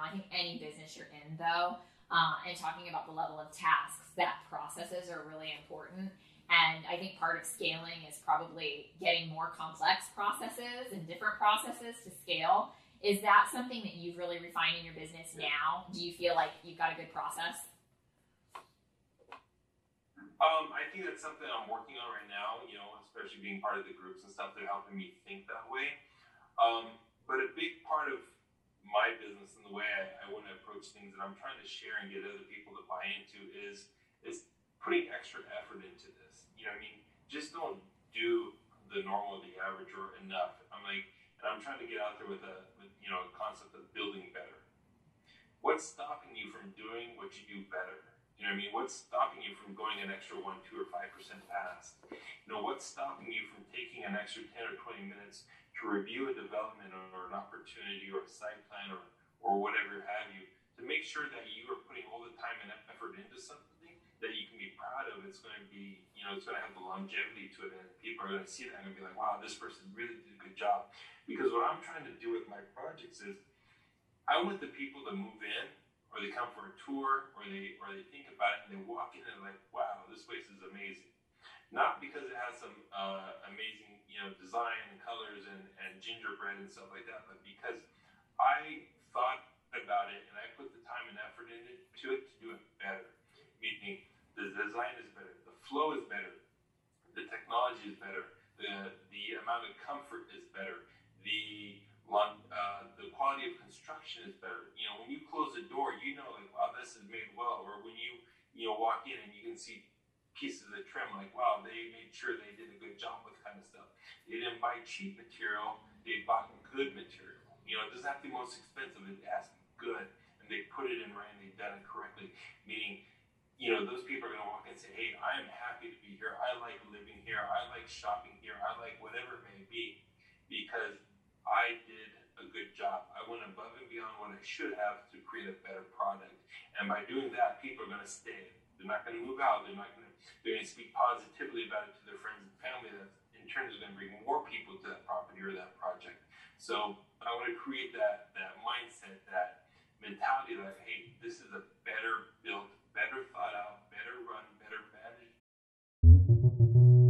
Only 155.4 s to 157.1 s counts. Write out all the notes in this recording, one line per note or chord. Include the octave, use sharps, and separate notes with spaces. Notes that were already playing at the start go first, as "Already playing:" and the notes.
E2
F#2
A#2
B2
A#2
B2